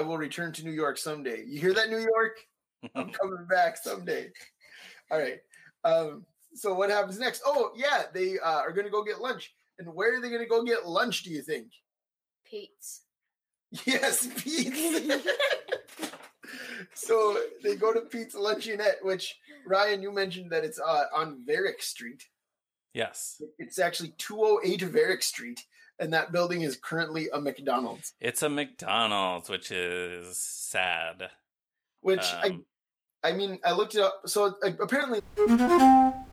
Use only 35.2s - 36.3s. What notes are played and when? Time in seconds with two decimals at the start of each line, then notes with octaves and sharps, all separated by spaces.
35.37 G#4
35.48 A#3
35.58 B3
35.69 F4
35.79 C4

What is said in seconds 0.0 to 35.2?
will return to New York someday. You hear that, New York? I'm coming back someday. All right. Um, so what happens next? Oh yeah, they uh, are going to go get lunch. And where are they going to go get lunch? Do you think? Pete's. Yes, Pete's. so they go to Pete's Luncheonette, which Ryan, you mentioned that it's uh, on Varick Street. Yes. It's actually 208 Varick Street, and that building is currently a McDonald's. It's a McDonald's, which is sad. Which Um, I, I mean, I looked it up. So uh, apparently,